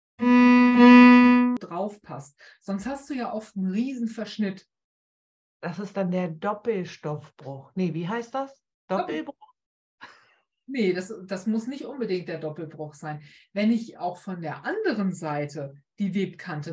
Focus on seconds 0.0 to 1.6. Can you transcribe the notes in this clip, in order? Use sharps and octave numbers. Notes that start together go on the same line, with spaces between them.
B3
B3